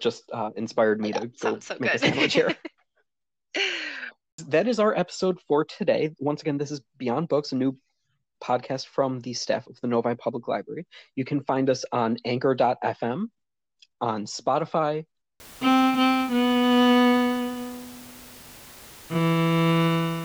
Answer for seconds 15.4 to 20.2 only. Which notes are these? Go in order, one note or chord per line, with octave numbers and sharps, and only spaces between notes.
C4
C4
B3
E3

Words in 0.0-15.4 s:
just uh, inspired me yeah, to go so make good. a sandwich here. that is our episode for today. Once again, this is Beyond Books, a new podcast from the staff of the Novi Public Library. You can find us on anchor.fm, on Spotify,